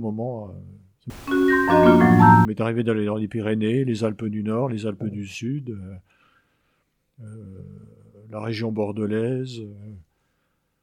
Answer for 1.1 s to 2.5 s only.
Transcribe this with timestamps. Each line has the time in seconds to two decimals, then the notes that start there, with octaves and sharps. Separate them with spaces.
1.27 C#4 F#4
1.48 C6 G6 A#6
1.68 F#2 F3 D4 F#4 D#5
1.83 A#3 B3 D4 F4
2.00 A2 F3 F#3
2.19 A5 A#5 E6 G6